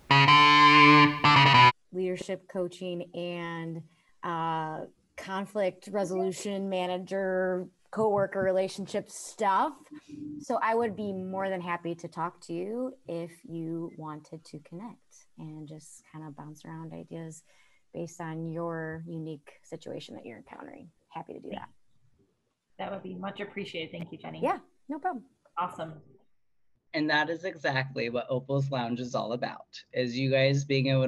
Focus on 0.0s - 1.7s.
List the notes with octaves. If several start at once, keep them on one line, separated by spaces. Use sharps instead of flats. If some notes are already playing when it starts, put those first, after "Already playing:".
C#3
D3
D3
C#3
C#3
B2